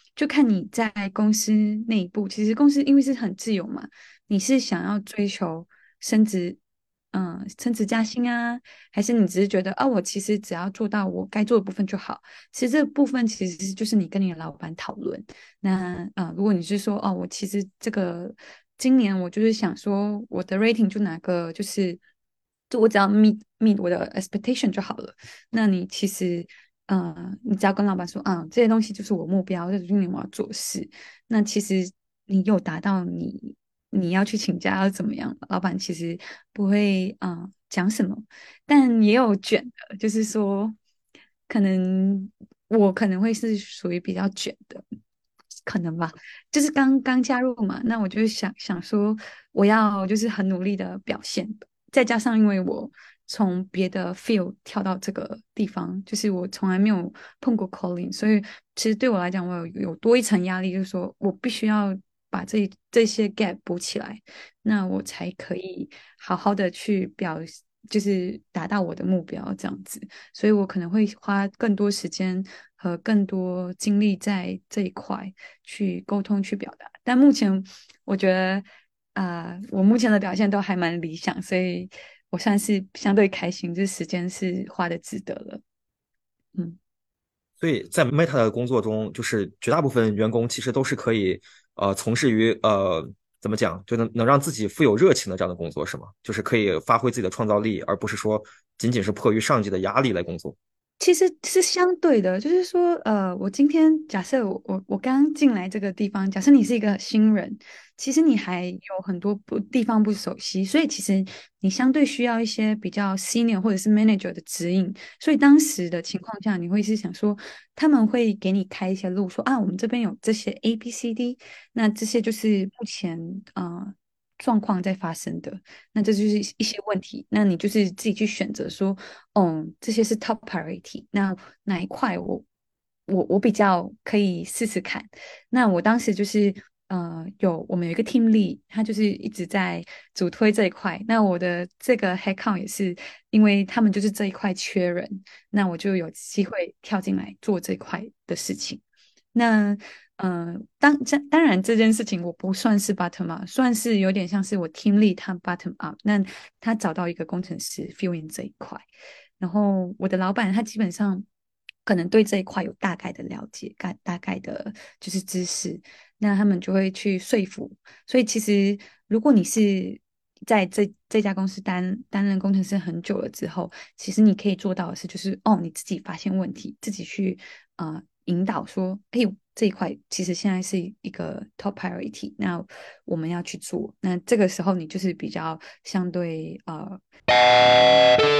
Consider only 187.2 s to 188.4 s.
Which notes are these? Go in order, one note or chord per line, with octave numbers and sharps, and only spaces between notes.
D#5 F#5
D3 A4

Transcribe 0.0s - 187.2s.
就看你在公司内部，其实公司因为是很自由嘛，你是想要追求升职。嗯，升职加薪啊，还是你只是觉得啊，我其实只要做到我该做的部分就好。其实这部分其实就是你跟你的老板讨论。那啊，如果你是说哦，我其实这个 今年我就是想说我的 rating 就拿个就是，就我只要 meet meet 我的 expectation 就好了。那你其实呃，你只要跟老板说啊，这些东西就是我目标，就是今年我要做事。那其实你有达到你。你要去请假要怎么样？老板其实不会啊讲什么，但也有卷的，就是说可能我可能会是属于比较卷的，可能吧，就是刚刚加入嘛，那我就想想说我要就是很努力的表现，再加上因为我 从别的 field 跳到这个地方，就是我从来没有碰过 calling，所以 其实对我来讲，我有有多一层压力，就是说我必须要。把这这些 gap 补起来，那我才可以好好的去表，就是达到我的目标这样子。所以我可能会花更多时间和更多精力在这一块去沟通、去表达。但目前我觉得，啊，我目前的表现都还蛮理想，所以我算是相对开心，这时间是花的值得了。嗯，所以在 Meta 的工作中，就是绝大部分员工其实都是可以。呃，从事于呃，怎么讲，就能能让自己富有热情的这样的工作是吗？就是可以发挥自己的创造力，而不是说仅仅是迫于上级的压力来工作。其实是相对的，就是说，呃，我今天假设我我我刚进来这个地方，假设你是一个新人，其实你还有很多不地方不熟悉，所以其实 你相对需要一些比较 senior 或者是 manager 的指引。所以当时的情况下，你会是想说，他们会给你开一些路，说啊，我们这边有这些 A B C D，那这些就是目前啊。状况在发生的，那这就是一些问题。那你就是自己去选择说，嗯，这些是 top priority。那哪一块我我我比较可以试试看？那我当时就是 呃，有我们有一个 team lead，他就是一直在主推这一块。那我的这个 head count 也是 因为他们就是这一块缺人，那我就有机会跳进来做这块的事情。那 嗯，当这当然这件事情我不算是 bottom up，算是有点像是我听力他 bottom up。那 他找到一个工程师 fill in 这一块，然后我的老板他基本上可能对这一块有大概的了解，大大概的就是知识，那他们就会去说服。所以其实如果你是在这这家公司担担任工程师很久了之后，其实你可以做到的是，就是哦，你自己发现问题，自己去呃引导说，哎，这一块其实现在是一个 top priority，那 我们要去做。那这个时候你就是比较相对呃